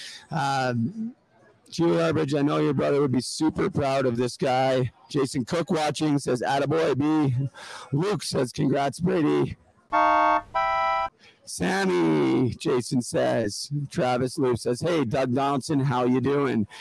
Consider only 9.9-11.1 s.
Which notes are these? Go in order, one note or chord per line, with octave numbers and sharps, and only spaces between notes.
D#4 F5 A5 C#6
E5 G5 B5